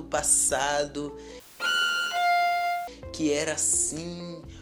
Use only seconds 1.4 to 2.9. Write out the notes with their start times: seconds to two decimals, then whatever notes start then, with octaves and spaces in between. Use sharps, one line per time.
1.60 F6 F#6
2.13 F5